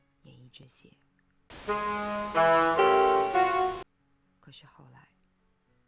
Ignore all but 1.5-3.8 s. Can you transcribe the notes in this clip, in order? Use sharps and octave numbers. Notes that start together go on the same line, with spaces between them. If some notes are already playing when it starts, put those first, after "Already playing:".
G#3
E3
A3 C#4 F4 G4 A#4
F4 F#4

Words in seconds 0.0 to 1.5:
也一直写。